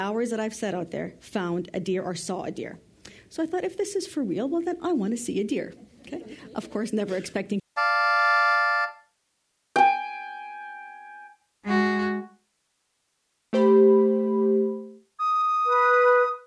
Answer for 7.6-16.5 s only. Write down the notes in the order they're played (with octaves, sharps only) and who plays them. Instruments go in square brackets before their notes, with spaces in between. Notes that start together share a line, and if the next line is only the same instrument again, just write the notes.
[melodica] D5 F5 A5
[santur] G5 G#5
[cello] G#3 F#4
[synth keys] A3 G4 C5 B5
[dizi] D#6
[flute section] B4